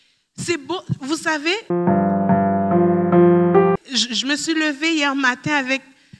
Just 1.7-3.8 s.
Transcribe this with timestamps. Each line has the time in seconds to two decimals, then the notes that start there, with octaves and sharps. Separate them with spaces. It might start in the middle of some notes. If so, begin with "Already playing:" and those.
Already playing: F3
1.87 G2
2.29 G2
2.71 F3
3.12 F3
3.54 G4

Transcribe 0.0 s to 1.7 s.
C'est beau. Vous savez,